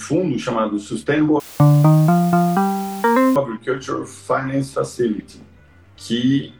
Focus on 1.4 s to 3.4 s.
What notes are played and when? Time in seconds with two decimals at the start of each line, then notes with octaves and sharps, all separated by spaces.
1.60 D3
1.84 D#3
2.08 F3
2.33 F3
2.57 G3
3.04 A#3
3.16 C4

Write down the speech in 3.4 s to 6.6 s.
Agriculture Finance Facility, que,